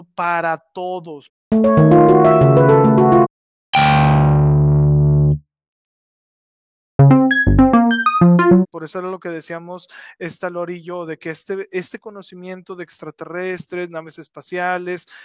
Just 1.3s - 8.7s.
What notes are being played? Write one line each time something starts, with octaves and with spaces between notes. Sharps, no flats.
A3
C#5
D#3
F4
F#4
E5
C#3
B4
A4
A3
F#4
F4
D2 G5
C#3
C4
G#6
G1
C4
A#3
G6
D#6
F3
F4
F#3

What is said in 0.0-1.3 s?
para todos.